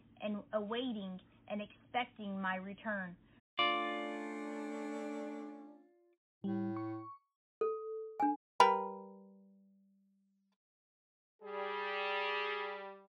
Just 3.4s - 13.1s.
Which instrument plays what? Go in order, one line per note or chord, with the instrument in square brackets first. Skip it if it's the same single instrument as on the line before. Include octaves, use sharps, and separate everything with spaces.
[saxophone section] A3 C#4 D4 [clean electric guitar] F4 D5
[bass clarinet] A2 [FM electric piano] G3
[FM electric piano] C#6
[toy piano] A4
D4 G#5
[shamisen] G3 A#4 B4
[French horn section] G3 [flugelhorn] G#4